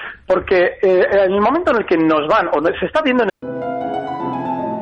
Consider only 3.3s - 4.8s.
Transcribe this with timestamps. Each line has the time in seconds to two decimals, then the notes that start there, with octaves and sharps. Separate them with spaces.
3.42 C3 E3 B4
3.62 F5
3.81 C#3 E3 F#5
3.94 F#5
4.07 B5
4.19 C3 F3 A5
4.33 G#5
4.45 A5
4.58 A2 F#3 D#5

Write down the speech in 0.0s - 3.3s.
Porque eh, en el momento en el que nos van, o se está viendo en